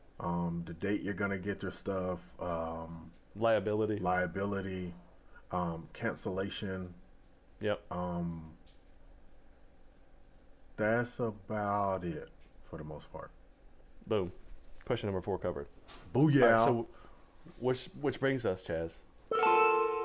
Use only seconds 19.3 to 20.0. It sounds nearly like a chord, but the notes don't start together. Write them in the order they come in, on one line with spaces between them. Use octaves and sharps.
A4 A#4 F#5 A5 F4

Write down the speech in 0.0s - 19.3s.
um, the date you're gonna get your stuff, um, Liability. liability, um, cancellation. yep. Um, that's about it for the most part. Boom. Question number four covered. Booyah! All right, so, which which brings us, Chaz,